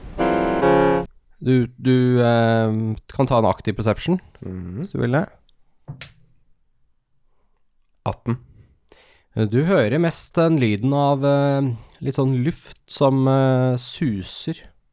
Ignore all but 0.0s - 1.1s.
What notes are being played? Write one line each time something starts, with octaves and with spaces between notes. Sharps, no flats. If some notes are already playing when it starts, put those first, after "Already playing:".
E3 F#3 G3 A3 C4 F4
C#3 F3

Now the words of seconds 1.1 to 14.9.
Du, du eh, kan ta en aktiv perception, mm. hvis du vil det. 18. Du hører mest den lyden av eh, litt sånn luft som eh, suser.